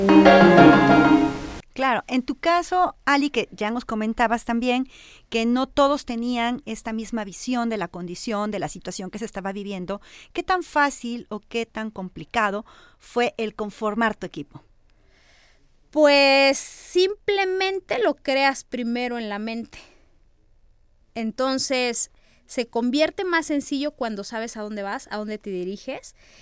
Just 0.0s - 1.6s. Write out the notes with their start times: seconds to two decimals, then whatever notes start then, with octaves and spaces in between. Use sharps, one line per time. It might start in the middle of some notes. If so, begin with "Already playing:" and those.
Already playing: G3
0.09 D#4
0.25 G4 A#4 C#5 F5
0.41 F3 G#3
0.57 C#3 D#4 A#4 F5
0.73 G#3
0.89 D#4 A#4 F5
1.04 D#4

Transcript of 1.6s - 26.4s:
Claro, en tu caso, Ali, que ya nos comentabas también que no todos tenían esta misma visión de la condición, de la situación que se estaba viviendo, ¿qué tan fácil o qué tan complicado fue el conformar tu equipo? Pues simplemente lo creas primero en la mente. Entonces, se convierte más sencillo cuando sabes a dónde vas, a dónde te diriges